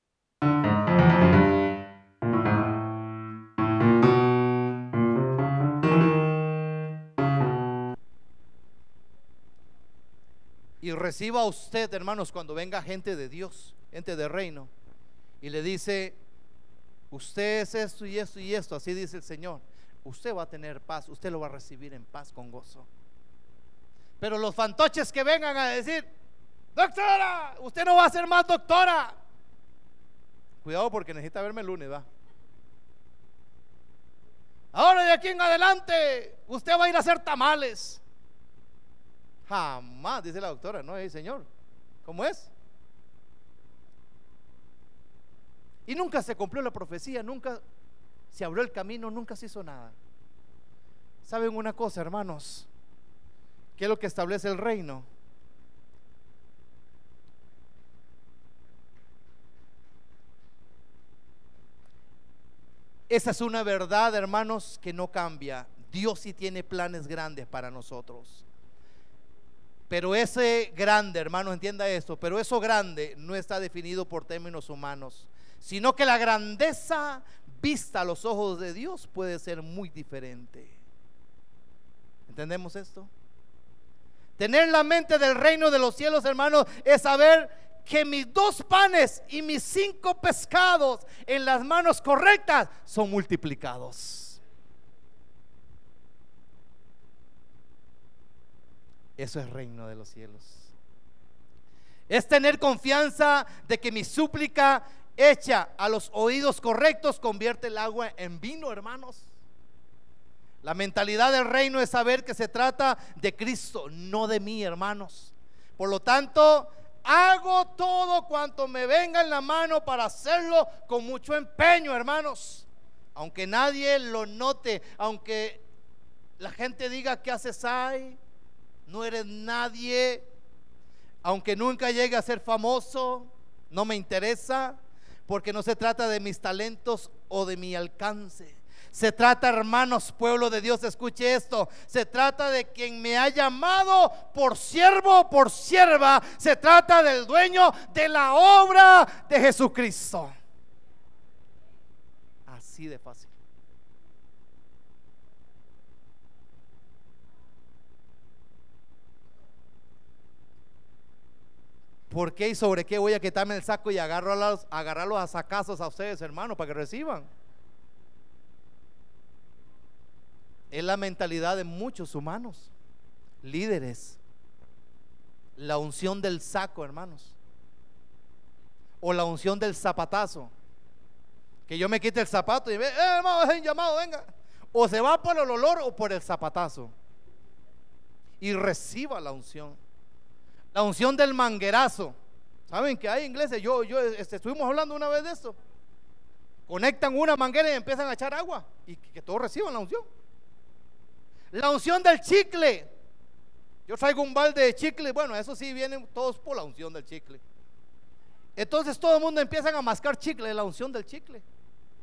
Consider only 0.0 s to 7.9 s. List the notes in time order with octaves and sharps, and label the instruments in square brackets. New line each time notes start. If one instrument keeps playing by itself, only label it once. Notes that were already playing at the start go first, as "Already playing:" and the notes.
[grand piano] D3
G#2
F2
E2
F2
F#2
G2
A#2
A2
G#2
A2
A2
A#2
B2
A#2
C3
C#3
D3
D#3
E3
D#3
C#3
B2